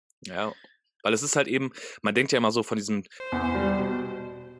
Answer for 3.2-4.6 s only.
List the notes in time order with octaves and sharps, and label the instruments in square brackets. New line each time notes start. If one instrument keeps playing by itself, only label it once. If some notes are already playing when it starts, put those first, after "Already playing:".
Already playing: [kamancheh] C5
[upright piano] E2
G3
B2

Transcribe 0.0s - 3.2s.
ja. Weil es ist halt eben, man denkt ja immer so von diesem